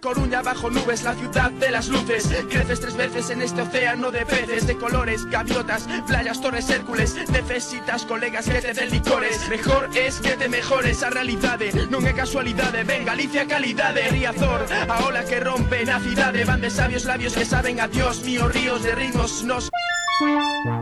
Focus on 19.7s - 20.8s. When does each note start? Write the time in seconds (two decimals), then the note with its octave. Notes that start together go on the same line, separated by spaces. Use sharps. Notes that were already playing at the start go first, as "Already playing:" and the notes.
19.73 F5
19.89 A6
20.08 C#6
20.20 D4
20.36 A5
20.64 A#2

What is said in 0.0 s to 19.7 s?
Coruña bajo nubes La ciudad de las luces. Creces tres veces en este océano de peces De colores, gaviotas, playas, torres, Hércules. Necesitas colegas que te den licores. Mejor es que te mejores a realidade Non é casualidade, ven Galicia calidade. Riazor, a ola que rompe na cidade. Van de sabios labios que saben a Dios. Míos ríos de ritmos, nos